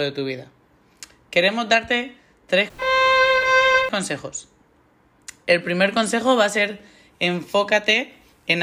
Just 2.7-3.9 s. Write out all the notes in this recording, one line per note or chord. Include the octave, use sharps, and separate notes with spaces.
C5
C5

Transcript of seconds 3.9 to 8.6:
consejos. El primer consejo va a ser enfócate en